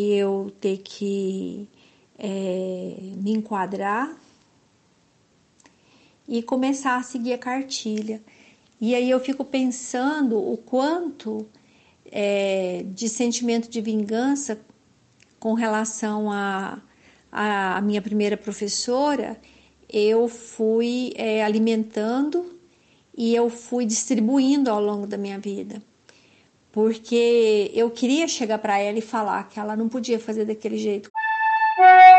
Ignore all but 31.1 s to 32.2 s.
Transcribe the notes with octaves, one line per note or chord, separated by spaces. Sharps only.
A5
F#4 F#5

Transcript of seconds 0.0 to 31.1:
eu ter que é, me enquadrar e começar a seguir a cartilha. E aí eu fico pensando o quanto é, de sentimento de vingança com relação a a, a minha primeira professora, eu fui é, alimentando e eu fui distribuindo ao longo da minha vida. Porque eu queria chegar para ela e falar que ela não podia fazer daquele jeito